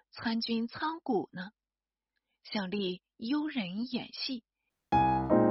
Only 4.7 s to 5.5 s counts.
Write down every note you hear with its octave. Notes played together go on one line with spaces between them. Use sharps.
C2 G#5
A#2 G#3 C4 D#4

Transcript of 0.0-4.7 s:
参军仓谷呢？想立幽人演戏，